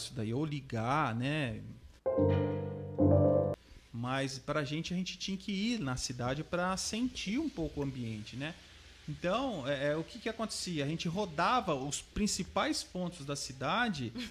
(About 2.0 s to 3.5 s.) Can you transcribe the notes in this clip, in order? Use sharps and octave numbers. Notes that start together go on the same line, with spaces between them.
C5
G2 D3 A#4
G2 D3 C5
D5
C5